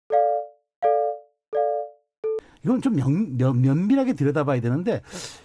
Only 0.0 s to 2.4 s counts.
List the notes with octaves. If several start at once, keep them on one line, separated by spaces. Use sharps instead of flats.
A4 D5 F5
A4 D5 F5
A4 D5 F5
A4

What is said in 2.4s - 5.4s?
이건 좀 면, 면, 면밀하게 들여다봐야 되는데